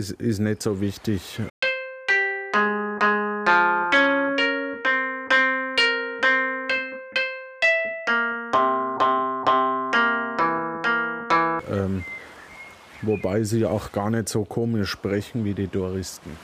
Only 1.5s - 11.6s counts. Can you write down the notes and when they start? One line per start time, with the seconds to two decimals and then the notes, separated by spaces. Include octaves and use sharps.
1.62 C5
2.08 G4
2.54 G#3
3.01 G#3
3.47 F3
3.92 C#4
4.38 A#4
4.85 C4
5.30 C4
5.78 A#4
6.23 C4
6.70 C5
7.16 C5
7.62 E5
8.07 A#3
8.53 C3
9.00 C3
9.47 C3
9.93 A#3
10.39 E3
10.84 A#3
11.30 E3